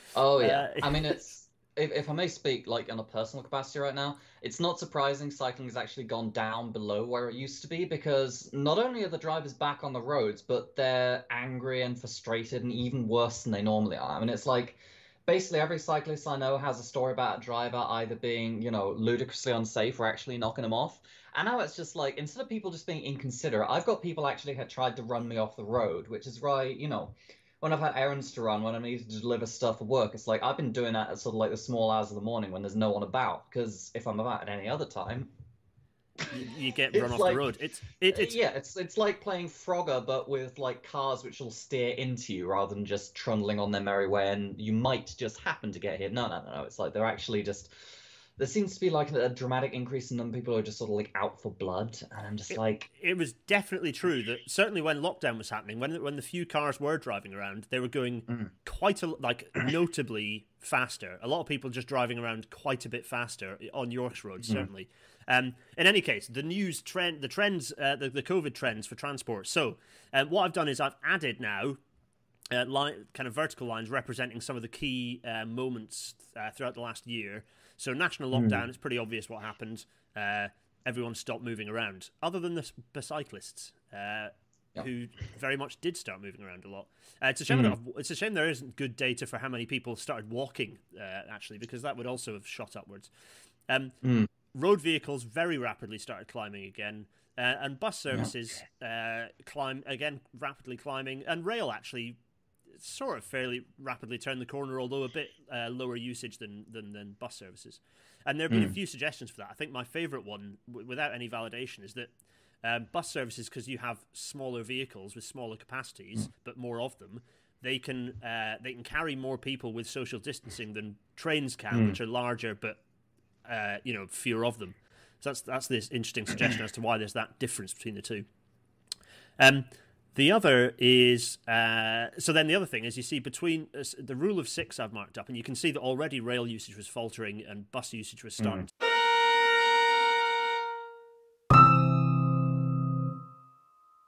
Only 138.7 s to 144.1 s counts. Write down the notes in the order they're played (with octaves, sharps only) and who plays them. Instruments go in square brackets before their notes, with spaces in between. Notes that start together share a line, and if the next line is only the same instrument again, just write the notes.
[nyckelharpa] A#4 F#5
[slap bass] C3 E3 C4 [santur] D#6 E6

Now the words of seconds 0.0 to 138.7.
Oh yeah, Uh, I mean it's if, if I may speak like on a personal capacity right now, it's not surprising cycling has actually gone down below where it used to be because not only are the drivers back on the roads, but they're angry and frustrated and even worse than they normally are. I mean it's like basically every cyclist I know has a story about a driver either being, you know, ludicrously unsafe or actually knocking them off. And now it's just like instead of people just being inconsiderate, I've got people actually had tried to run me off the road, which is right, you know when I've had errands to run, when I needed to deliver stuff for work, it's like I've been doing that at sort of like the small hours of the morning when there's no one about. Because if I'm about at any other time, You, you get run off like- the road. It's it, uh, it's yeah, it's it's like playing Frogger but with like cars which will steer into you rather than just trundling on their merry way, and you might just happen to get hit. No, no, no, no. It's like they're actually just. There seems to be like a dramatic increase in them. People who are just sort of like out for blood, and I'm just like, it was definitely true that certainly when lockdown was happening, when when the few cars were driving around, they were going Mm. quite a like notably faster. A lot of people just driving around quite a bit faster on York's Road, Mm. certainly. Um, in any case, the news trend, the trends, uh, the the COVID trends for transport. So, um, what I've done is I've added now uh, line, kind of vertical lines representing some of the key uh, moments uh, throughout the last year. So national lockdown, it's pretty obvious what happened. Uh, everyone stopped moving around, other than the, the cyclists, uh, Yeah. who very much did start moving around a lot. Uh, it's a shame. that- It's a shame there isn't good data for how many people started walking, uh, actually, because that would also have shot upwards. Um, Road vehicles very rapidly started climbing again, uh, and bus services uh, climb again rapidly climbing, and rail actually sort of fairly rapidly turned the corner, although a bit uh, lower usage than, than than bus services. And there have been a few suggestions for that. I think my favourite one, w- without any validation, is that um, bus services, because you have smaller vehicles with smaller capacities, but more of them, they can uh, they can carry more people with social distancing than trains can, which are larger but uh, you know fewer of them. So that's that's this interesting suggestion as to why there's that difference between the two. Um, the other is uh, so then the other thing is you see between uh, the rule of six I've marked up, and you can see that already rail usage was faltering and bus usage was starting mm.